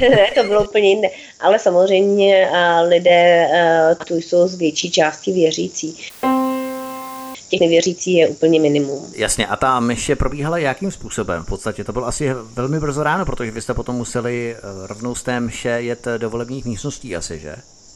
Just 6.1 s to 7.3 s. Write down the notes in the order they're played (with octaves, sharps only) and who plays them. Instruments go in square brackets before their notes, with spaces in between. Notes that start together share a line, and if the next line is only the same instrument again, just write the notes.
[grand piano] C4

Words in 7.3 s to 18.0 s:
Těch nevěřící je úplně minimum. Jasně, a ta myše probíhala jakým způsobem? V podstatě to bylo asi velmi brzo ráno, protože vy jste potom museli rovnou z té mše jet do volebních místností asi, že?